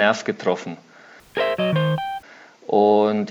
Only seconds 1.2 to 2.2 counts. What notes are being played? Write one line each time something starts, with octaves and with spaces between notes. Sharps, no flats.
G#4 A#4 C5 E5
F#3 D#5
D#3 C5
G5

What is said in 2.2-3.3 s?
Und